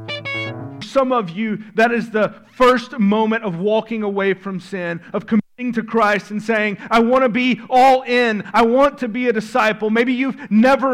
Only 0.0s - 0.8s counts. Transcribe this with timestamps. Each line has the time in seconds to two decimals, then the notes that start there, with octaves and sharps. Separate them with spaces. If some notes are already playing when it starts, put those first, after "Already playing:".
Already playing: A2
0.09 D5
0.26 C#5
0.34 A2
0.46 B2
0.59 C#3